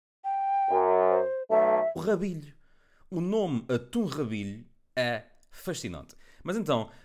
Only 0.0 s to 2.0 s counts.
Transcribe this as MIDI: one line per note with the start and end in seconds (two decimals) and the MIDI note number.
0.24 0.79 79
0.70 1.19 42
1.10 1.43 72
1.50 1.79 35
1.50 1.79 57
1.50 1.88 76